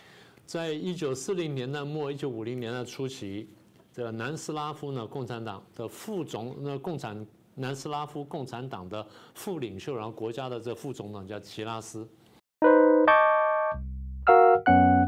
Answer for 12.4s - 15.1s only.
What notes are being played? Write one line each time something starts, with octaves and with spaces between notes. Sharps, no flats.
D#4 B4 C5
D#5 A5 C#6 D6 G6
C2
F#4 A#4 F5 F#5 E6 F6
F#2 B3 C#4 F#5 F#6